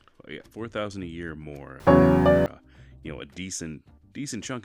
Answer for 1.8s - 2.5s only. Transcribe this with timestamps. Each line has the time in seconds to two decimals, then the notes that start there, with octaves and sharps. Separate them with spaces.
1.87 E2 C#3 F#3 C#5
2.26 D5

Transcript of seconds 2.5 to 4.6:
Uh, you know, a decent decent chunk.